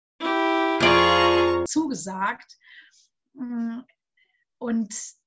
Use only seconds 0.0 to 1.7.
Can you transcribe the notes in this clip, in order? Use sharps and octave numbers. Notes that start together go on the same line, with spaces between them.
E4 G4
F2 F4 G#4 D5 F5 A#5 C#6